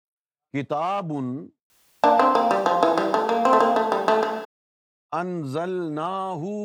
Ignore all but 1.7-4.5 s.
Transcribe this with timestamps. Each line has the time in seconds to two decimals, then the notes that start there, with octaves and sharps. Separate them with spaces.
2.04 A#3 D4
2.19 C4
2.35 A#3
2.51 G3
2.66 F3
2.83 E3
2.98 G3
3.14 A3
3.29 A#3
3.45 C4
3.53 A3
3.60 A#3
3.76 A3
3.92 G3
4.08 A3
4.23 A3